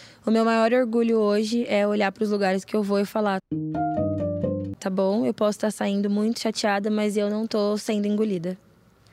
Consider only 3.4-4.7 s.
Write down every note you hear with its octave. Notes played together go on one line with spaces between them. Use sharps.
D#3
D#3 F5
G2 D#5
F3 D5
G2 C5